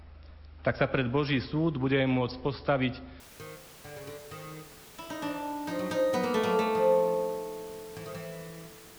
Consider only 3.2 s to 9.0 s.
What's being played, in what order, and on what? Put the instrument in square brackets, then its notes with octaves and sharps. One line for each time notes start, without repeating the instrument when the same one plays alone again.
[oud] D#3
D3
C#3
D3
D#3
[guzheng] E4
D#4
[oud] E3 [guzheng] D4
[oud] F3 [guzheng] D#4
[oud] F#3
[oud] F3 [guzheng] D#4
[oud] F#3 [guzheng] B3
[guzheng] A#3
A3
[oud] F#3 [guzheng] A#3
[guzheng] A3
[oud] F3
E3
D#3
E3